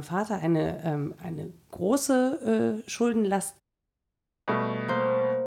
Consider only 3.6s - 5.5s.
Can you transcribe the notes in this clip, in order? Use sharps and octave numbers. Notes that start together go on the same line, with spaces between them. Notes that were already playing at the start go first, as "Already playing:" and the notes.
B2 G3 A3
A#3 C5